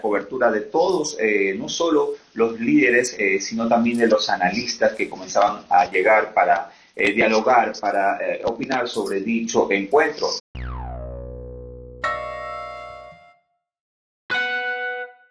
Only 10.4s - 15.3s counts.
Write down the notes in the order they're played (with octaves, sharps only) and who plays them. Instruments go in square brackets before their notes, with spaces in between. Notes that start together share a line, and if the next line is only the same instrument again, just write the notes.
[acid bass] B1
[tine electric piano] D5 D#5 C#6 [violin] F5 [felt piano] E6 A#6
[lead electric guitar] B4 F#5